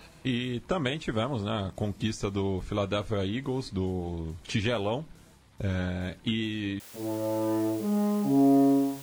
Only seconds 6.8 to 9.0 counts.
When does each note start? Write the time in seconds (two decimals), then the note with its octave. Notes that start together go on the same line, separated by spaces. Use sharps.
6.96 A2
7.80 G#3
8.25 C#3